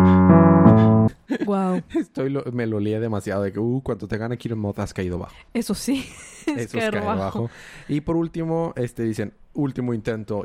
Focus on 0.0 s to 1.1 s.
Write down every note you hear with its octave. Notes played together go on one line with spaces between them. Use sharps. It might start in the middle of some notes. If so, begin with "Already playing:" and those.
Already playing: F#2
E3
A2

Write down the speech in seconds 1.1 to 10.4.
Wow. Estoy me lo leía demasiado de que, uh, cuando te gana Killer Moth has caído bajo. Eso sí. Eso es caer bajo. Y por último, este dicen, último intento.